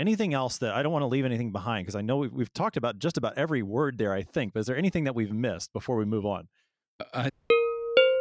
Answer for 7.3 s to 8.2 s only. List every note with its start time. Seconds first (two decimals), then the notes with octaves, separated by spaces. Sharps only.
7.50 A#4
7.97 C5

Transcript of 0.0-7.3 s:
Anything else that I don't want to leave anything behind because I know we've, we've, talked about just about every word there, I think, but is there anything that we've missed before we move on? I,